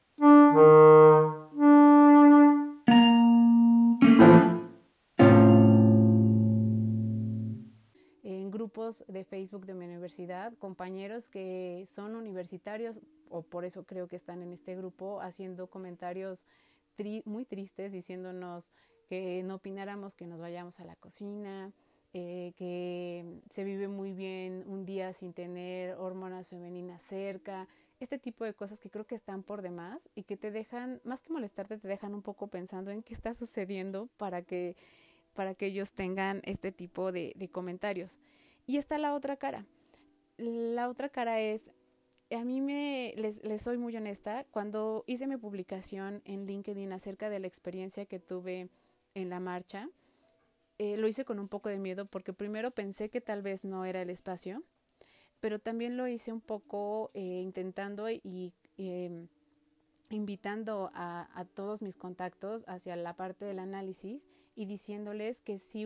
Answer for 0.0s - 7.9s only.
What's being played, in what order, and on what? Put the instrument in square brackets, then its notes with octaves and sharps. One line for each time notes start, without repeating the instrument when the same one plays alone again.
[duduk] D4
D#3
D4
[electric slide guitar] A#3 A#5
A3 A#3 C#4
[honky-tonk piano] A2 E3 F3
[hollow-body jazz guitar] A2 C3 C#4 F4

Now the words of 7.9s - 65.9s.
en grupos de Facebook de mi universidad, compañeros que son universitarios, o por eso creo que están en este grupo, haciendo comentarios muy tristes, diciéndonos que no opináramos que nos vayamos a la cocina, eh, que se vive muy bien un día sin tener hormonas femeninas cerca, este tipo de cosas que creo que están por demás y que te dejan, más que molestarte, te dejan un poco pensando en qué está sucediendo para que, para que ellos tengan este tipo de, de comentarios. Y está la otra cara. La otra cara es, a mí me, les, soy muy honesta, cuando hice mi publicación en LinkedIn acerca de la experiencia que tuve en la marcha, eh, lo hice con un poco de miedo porque primero pensé que tal vez no era el espacio pero también lo hice un poco eh, intentando y em, invitando a, a, todos mis contactos hacia la parte del análisis y diciéndoles que si